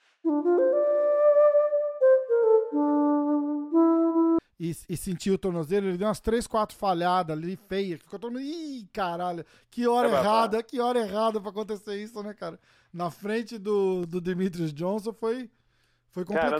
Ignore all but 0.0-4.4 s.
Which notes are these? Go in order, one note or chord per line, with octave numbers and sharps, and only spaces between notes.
E4
D4
F4
C5
D5
C5
A#4
A4
D4
E4
E4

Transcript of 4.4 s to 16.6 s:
e, e sentiu o tornozelo, ele deu umas três, quatro falhadas ali, feias. Ficou todo mundo. Ih, caralho, que hora é errada, que hora errada pra acontecer isso, né, cara? Na frente do, do Demetrius Johnson foi, foi complicado.